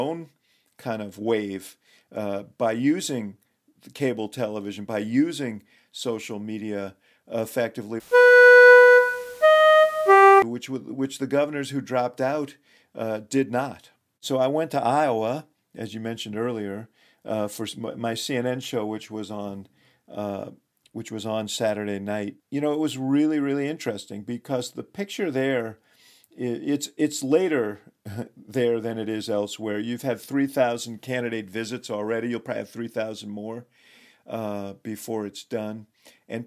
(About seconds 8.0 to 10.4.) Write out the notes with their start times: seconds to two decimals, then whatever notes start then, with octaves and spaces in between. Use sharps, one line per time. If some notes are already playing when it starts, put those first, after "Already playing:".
8.13 B4
9.43 D#5
10.08 G4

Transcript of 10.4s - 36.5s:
which which the governors who dropped out uh, did not. So I went to Iowa, as you mentioned earlier, uh, for my CNN show, which was on uh, which was on Saturday night. You know, it was really really interesting because the picture there. It's it's later there than it is elsewhere. You've had three thousand candidate visits already. You'll probably have three thousand more uh, before it's done, and